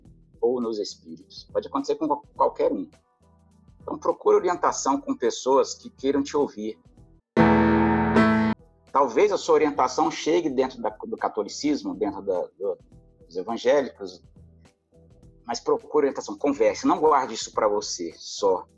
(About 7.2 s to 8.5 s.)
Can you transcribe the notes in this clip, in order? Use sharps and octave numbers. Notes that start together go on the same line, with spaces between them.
E1 E2 E3 A3
A2 A3 E4